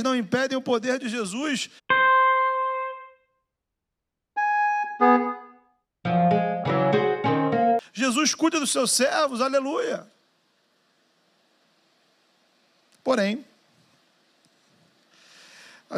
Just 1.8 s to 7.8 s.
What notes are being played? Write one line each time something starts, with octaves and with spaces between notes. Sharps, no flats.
C5
G#5
B3 G#4
F#2 F3
G#3
C#3 E3 F#3
F#4 G#4 C5
D#3 C4 C#4
A#3